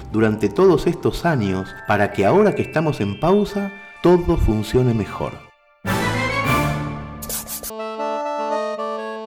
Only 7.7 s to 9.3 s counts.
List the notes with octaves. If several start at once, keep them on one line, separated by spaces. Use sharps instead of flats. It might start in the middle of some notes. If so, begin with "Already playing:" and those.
Already playing: A3
E5
D4 E5
E5
A3
D#5
A3 D5
C#5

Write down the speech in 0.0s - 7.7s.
durante todos estos años para que ahora que estamos en pausa, todo funcione mejor.